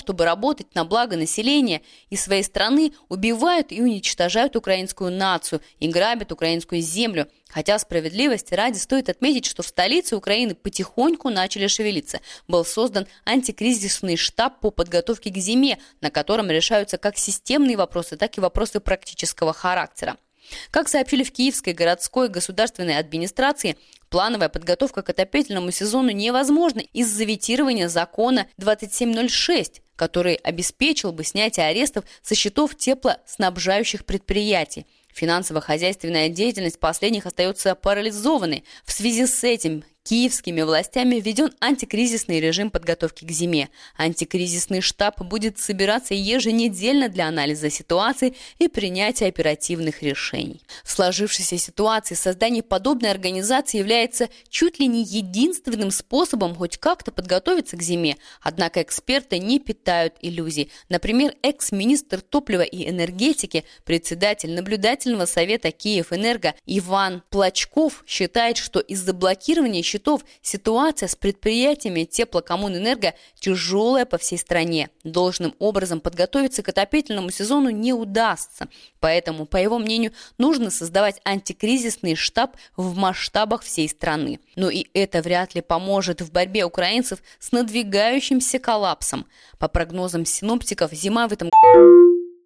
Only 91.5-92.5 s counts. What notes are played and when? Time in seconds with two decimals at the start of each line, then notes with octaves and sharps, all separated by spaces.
91.53 A5
91.63 B4
91.74 F4